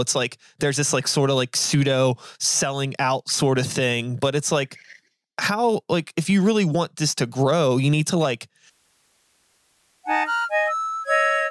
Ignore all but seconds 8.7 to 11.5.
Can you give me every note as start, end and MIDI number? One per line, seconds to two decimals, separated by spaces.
10.06 10.23 63
10.06 10.23 78
10.06 10.23 80
10.06 10.23 81
10.26 10.44 82
10.26 10.44 89
10.26 10.44 90
10.49 10.66 75
10.49 10.66 80
10.66 11.05 88
11.06 11.46 73
11.06 11.46 75
11.06 11.46 88
11.06 11.46 92